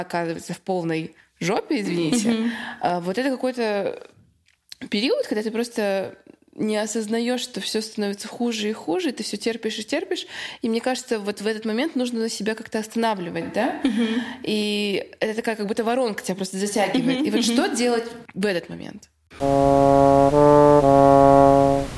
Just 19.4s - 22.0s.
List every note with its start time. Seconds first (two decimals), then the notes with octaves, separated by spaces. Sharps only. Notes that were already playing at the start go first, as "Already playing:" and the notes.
Already playing: C#3
20.31 D3
20.81 C#3